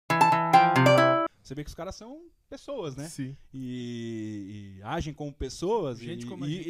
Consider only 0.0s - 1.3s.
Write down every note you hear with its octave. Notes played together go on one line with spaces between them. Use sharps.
E3
A5
E3
F3 G5
C3
D5
E4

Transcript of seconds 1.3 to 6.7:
você vê que os caras são pessoas, né? Sim. E, e agem como pessoas. Gente e, como a e- gente.